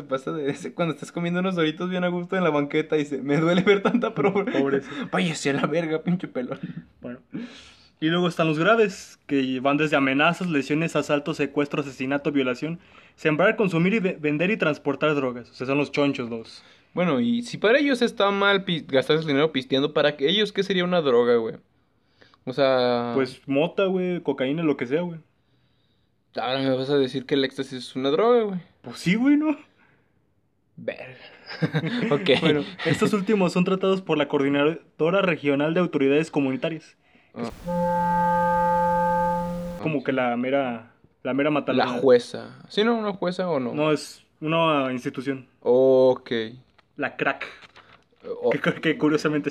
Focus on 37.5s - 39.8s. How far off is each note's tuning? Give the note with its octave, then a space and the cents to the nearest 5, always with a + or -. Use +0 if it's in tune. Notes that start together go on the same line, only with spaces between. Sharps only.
F3 -5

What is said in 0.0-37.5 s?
pasa de ese cuando estás comiendo unos doritos bien a gusto en la banqueta y dice: Me duele ver tanta pobreza. Pobreza. Váyase a la verga, pinche pelón. Bueno. Y luego están los graves, que van desde amenazas, lesiones, asalto, secuestro, asesinato, violación, sembrar, consumir y vender y transportar drogas. O sea, son los chonchos los. Bueno, y si para ellos está mal gastar ese dinero pisteando, ¿para ellos qué sería una droga, güey? O sea... Pues mota, güey, cocaína, lo que sea, güey. Ahora me vas a decir que el éxtasis es una droga, güey. Pues sí, güey, ¿no? Verga. ok. Bueno, estos últimos son tratados por la Coordinadora Regional de Autoridades Comunitarias es